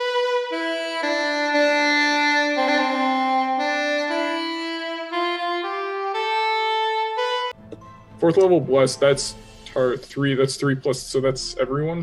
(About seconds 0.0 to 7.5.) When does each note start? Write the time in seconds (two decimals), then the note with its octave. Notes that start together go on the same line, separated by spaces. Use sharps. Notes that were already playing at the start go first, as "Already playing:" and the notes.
Already playing: B4
0.52 E4
1.03 D4
1.54 D4
2.57 C4
2.68 D4
2.79 C4
3.58 D4
4.10 E4
5.12 F4
5.38 F4
5.64 G4
6.14 A4
7.18 B4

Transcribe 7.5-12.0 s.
Fourth level bless. That's tar three. That's three plus. So that's everyone.